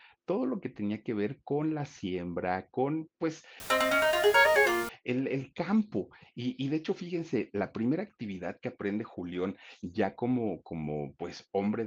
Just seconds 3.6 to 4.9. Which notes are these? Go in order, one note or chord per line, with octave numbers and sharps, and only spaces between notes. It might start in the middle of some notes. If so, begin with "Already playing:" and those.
C4 D#5
C4
C#4
D#4
F4
G#4
A#4 C#5
A#4 D#5
G#4 C#5
A#3 F4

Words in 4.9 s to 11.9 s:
el, campo. Y, de hecho, fíjense, la primera actividad que aprende Julián ya como, como pues hombre